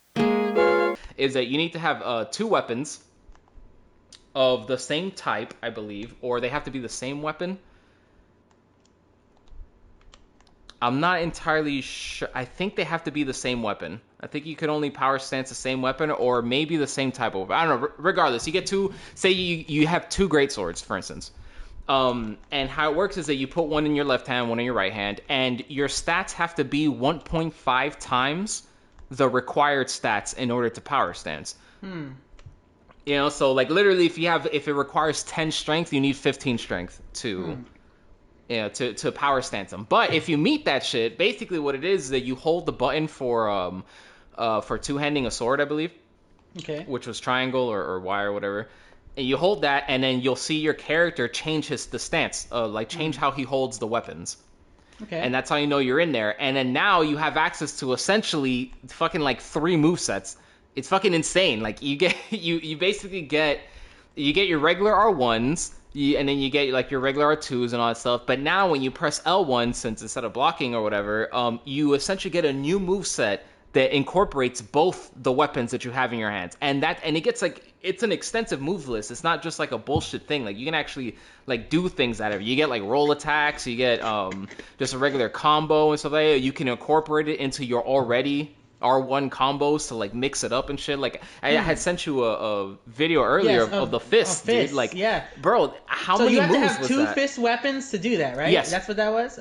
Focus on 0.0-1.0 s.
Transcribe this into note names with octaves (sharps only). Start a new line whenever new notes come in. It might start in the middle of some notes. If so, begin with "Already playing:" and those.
G#3 A#3 G#4
F4 G#4 B4 C#5 F5 G#5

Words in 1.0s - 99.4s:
is that you need to have uh, two weapons of the same type, I believe, or they have to be the same weapon. I'm not entirely sure. I think they have to be the same weapon. I think you can only power stance the same weapon, or maybe the same type of. I don't know. Regardless, you get two. Say you you have two great swords, for instance. Um, and how it works is that you put one in your left hand, one in your right hand, and your stats have to be 1.5 times the required stats in order to power stance. Hmm. You know, so like literally, if you have if it requires 10 strength, you need 15 strength to you know, to, to power stance them. But if you meet that shit, basically what it is is that you hold the button for um uh for two handing a sword, I believe, Okay. which was triangle or, or Y or whatever. And you hold that, and then you'll see your character change his the stance, uh, like change how he holds the weapons, Okay. and that's how you know you're in there. And then now you have access to essentially fucking like three move sets. It's fucking insane. Like you get you you basically get you get your regular R1s, you, and then you get like your regular R2s and all that stuff. But now when you press L1, since instead of blocking or whatever, um, you essentially get a new move set that incorporates both the weapons that you have in your hands. And that and it gets like it's an extensive move list. It's not just like a bullshit thing. Like you can actually like do things out of it. You get like roll attacks, you get um just a regular combo and stuff like that. You can incorporate it into your already R1 combos to like mix it up and shit. Like I, I had sent you a, a video earlier Yes, of, of- of the fist, of fists, dude. Like yeah. bro, how so many you have to moves have was two that? fist weapons to do that, right? Yes. That's what that was.